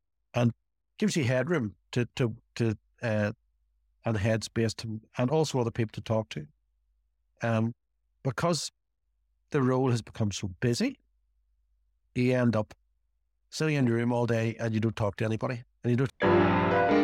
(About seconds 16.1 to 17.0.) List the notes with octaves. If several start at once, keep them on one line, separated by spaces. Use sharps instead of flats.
A#1 G2 F4 G4 A#4 B4 D5 G#6
D4 G#5
C3 C4
B4 D5 F5 B5
G#3 D4 A#4 G5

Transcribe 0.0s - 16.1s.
and gives you headroom to to to uh, and headspace to and also other people to talk to. Um, because the role has become so busy, you end up sitting in your room all day and you don't talk to anybody and you don't